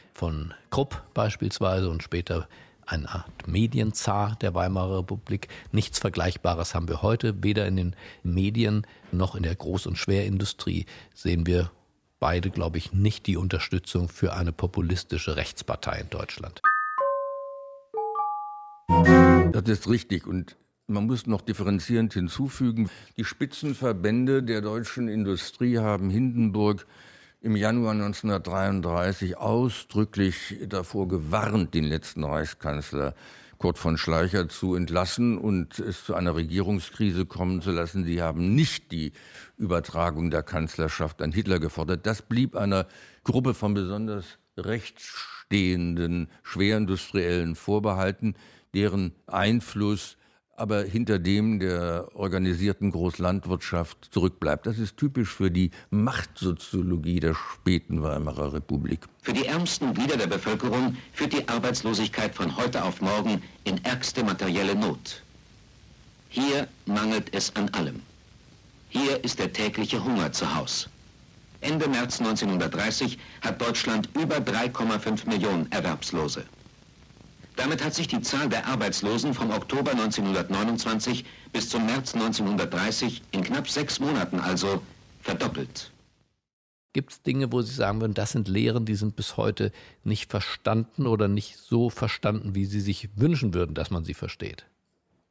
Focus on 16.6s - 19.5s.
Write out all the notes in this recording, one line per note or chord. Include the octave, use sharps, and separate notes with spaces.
D#6 G6 A6
C#5 C6
A4 G#5
G#5 D6
F2 E3 A#5
C4 F#4 A#6